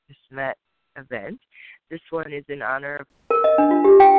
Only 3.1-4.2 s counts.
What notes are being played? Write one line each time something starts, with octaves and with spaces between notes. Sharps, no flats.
A#4
D#5
D4
F4
G4
G5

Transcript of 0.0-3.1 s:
Smet event. This one is in honor of